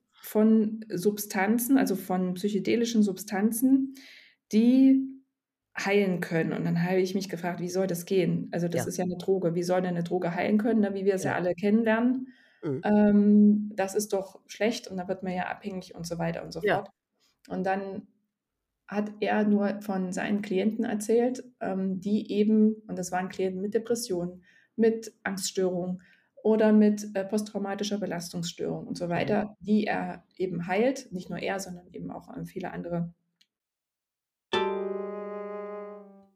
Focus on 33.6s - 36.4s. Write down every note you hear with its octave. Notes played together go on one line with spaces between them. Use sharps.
G3 G#3 F#4 G4 A4 A5 E6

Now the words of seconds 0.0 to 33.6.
von Substanzen, also von psychedelischen Substanzen, die heilen können. Und dann habe ich mich gefragt, wie soll das gehen? Also das ja. ist ja eine Droge. Wie soll denn eine Droge heilen können, ne? wie wir es ja. ja alle kennenlernen? Mhm. Ähm, das ist doch schlecht und da wird man ja abhängig und so weiter und so ja. fort. Und dann hat er nur von seinen Klienten erzählt, ähm, die eben, und das waren Klienten mit Depressionen, mit Angststörungen oder mit äh, posttraumatischer Belastungsstörung und so weiter, mhm. die er eben heilt, nicht nur er, sondern eben auch äh, viele andere.